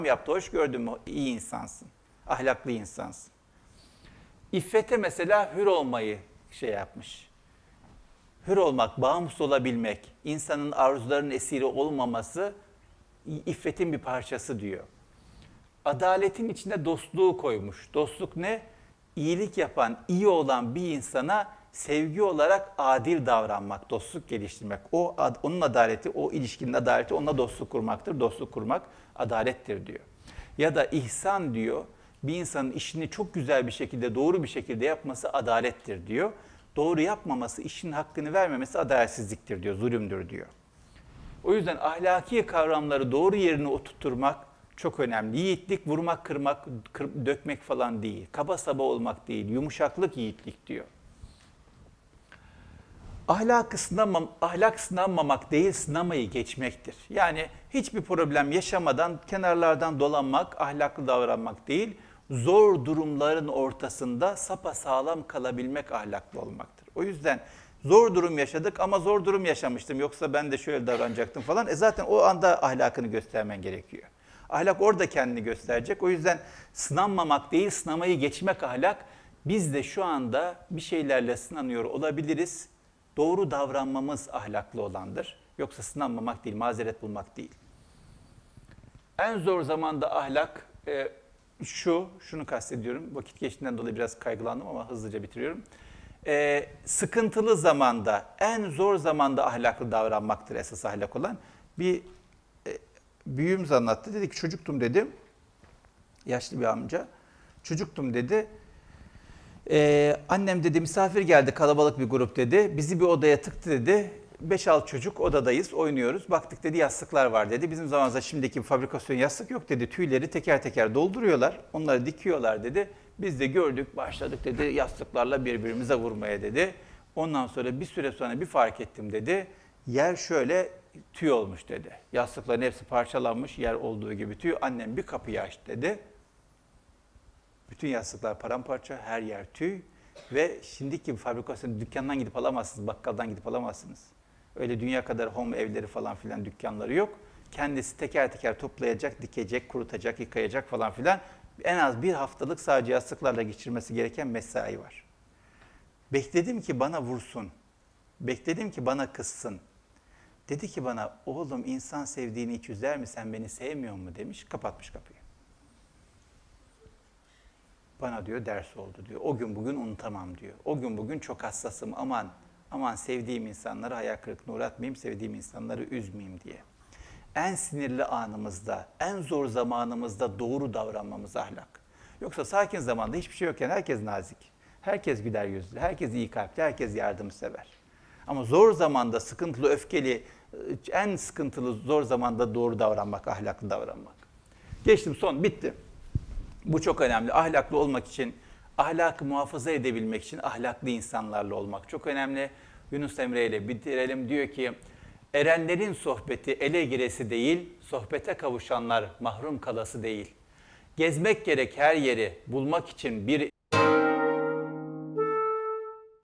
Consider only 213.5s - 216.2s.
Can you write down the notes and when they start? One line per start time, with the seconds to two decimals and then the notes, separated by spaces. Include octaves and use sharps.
213.72 D#3 C4 C#4 A#4
215.16 A4